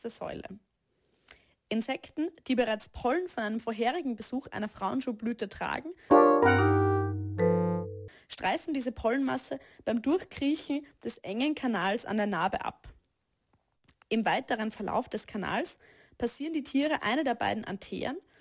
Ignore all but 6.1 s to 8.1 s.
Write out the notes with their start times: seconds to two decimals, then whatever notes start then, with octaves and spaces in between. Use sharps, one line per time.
6.11 D4 F4 G4 A#4 C#5 C6
6.42 G2 C4 A#4 F#5
6.59 D#4 G4
7.38 F3 A4 B4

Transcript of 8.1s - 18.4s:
streifen diese Pollenmasse beim Durchkriechen des engen Kanals an der Narbe ab. Im weiteren Verlauf des Kanals passieren die Tiere eine der beiden Antheren,